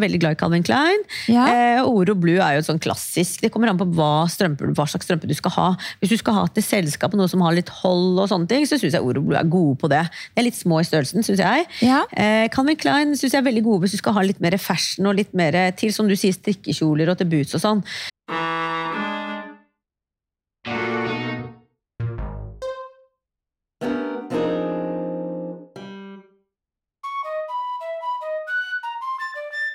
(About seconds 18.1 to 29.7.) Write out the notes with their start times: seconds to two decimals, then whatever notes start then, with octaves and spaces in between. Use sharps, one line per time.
18.29 E3 A#5
18.91 G#3 D4
20.67 A#2 A#3 F#4 A4 D5 F#5
21.07 B2 D#4
22.00 A#2
22.18 G#1
22.62 C5
23.81 A3 B3 C#4 D4 G4 A#4
24.30 F3 C4 D4 D#4 G#4 A#4
25.76 G3
27.03 C#6
27.24 D#5
27.49 B5
27.80 E5
28.02 B5
28.21 D#5
28.47 F#6
28.83 A#5
29.01 C6
29.20 A6
29.35 D5
29.52 A6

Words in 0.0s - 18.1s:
jeg veldig glad i Calvin Klein. Ja. Eh, Oro Blue er jo sånn klassisk. Det kommer an på hva, strømpe, hva slags strømpe du skal ha. Hvis du skal ha til selskap noe som har litt hold, og sånne ting, så syns jeg Oro Blue er gode på det. De er litt små i størrelsen, syns jeg. Ja. Eh, Calvin Klein synes jeg er veldig gode hvis du skal ha litt mer fashion og litt mer til som du sier, strikkekjoler og til boots og sånn.